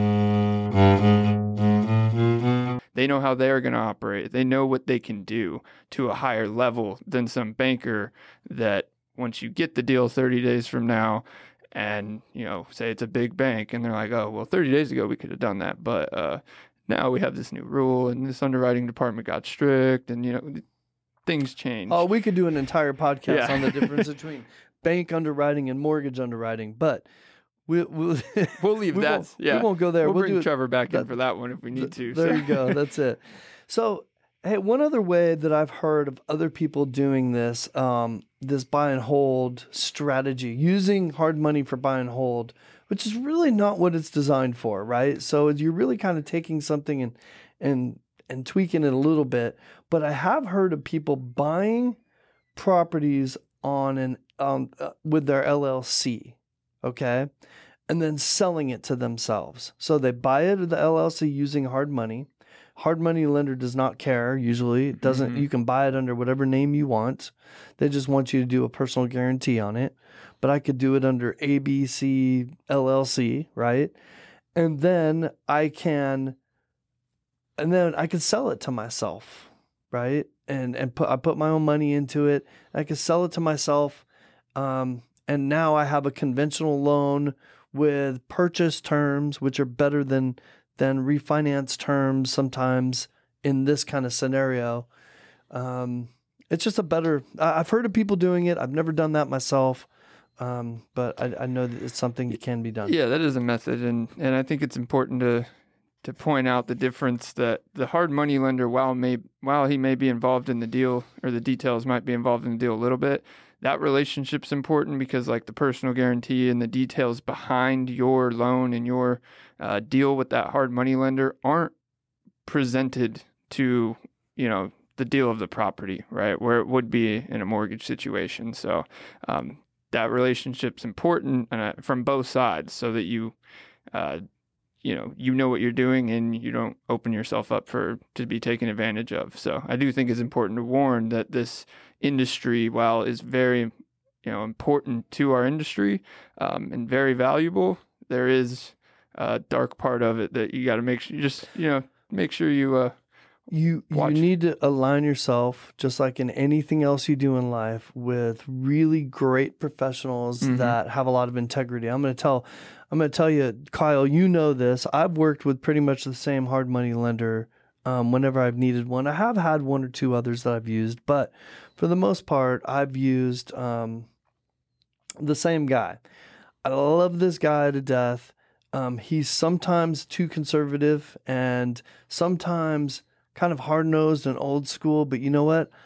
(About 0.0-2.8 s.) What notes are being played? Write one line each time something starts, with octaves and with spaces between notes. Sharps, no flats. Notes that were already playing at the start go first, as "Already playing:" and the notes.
Already playing: G#2
G2
G#2
G#2
A2
A#2
B2